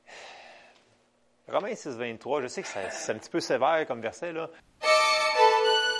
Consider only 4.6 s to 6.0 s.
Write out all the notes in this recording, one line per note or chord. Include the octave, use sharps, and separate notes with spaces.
D#5 A5 D6 E6 C#7
A4 B4 A5
F#6